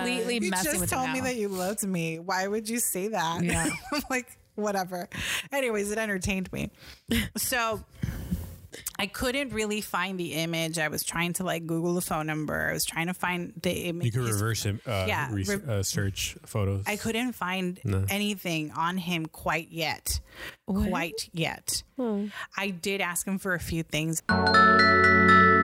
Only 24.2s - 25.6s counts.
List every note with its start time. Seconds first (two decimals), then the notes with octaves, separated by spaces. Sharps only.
24.29 F#2 F#3 A3 F#6
24.47 F#6
24.54 E6 A6
24.79 F#6 B6
25.04 F#6 B6
25.28 E6 A6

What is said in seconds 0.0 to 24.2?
completely you messing just with told him. me now. that you loved me. Why would you say that? Yeah. I'm like, whatever. Anyways, it entertained me. So I couldn't really find the image. I was trying to like Google the phone number. I was trying to find the image. You could reverse him. Uh, Yeah, re- re- uh, search photos. I couldn't find No. anything on him quite yet. Quite yet. I did ask him for a few things.